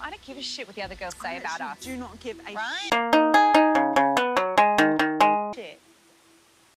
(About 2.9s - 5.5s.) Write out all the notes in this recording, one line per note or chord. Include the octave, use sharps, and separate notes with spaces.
A#3
D#4
G#4
D#4
C#3
C#3
B3
F#3
G#3
D#3
D#3
G#3